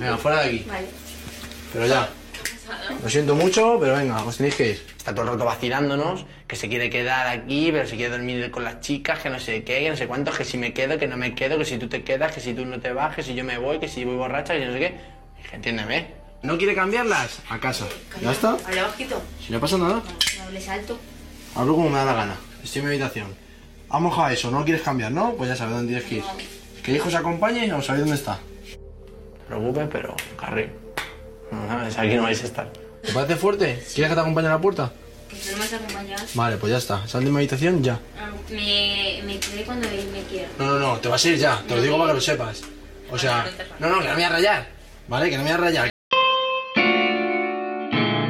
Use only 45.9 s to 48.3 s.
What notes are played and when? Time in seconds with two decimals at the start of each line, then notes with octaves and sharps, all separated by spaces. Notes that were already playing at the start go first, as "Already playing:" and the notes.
46.13 C5
46.76 A3 D4 F4 F#4
47.93 A#2 D3 E3 G#3